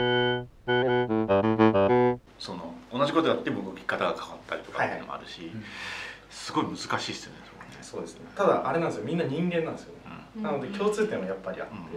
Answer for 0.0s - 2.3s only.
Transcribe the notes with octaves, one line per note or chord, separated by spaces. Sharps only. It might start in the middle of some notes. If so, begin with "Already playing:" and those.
Already playing: B2
B2
C3
B2
A2
G2
A2
A2
G2
B2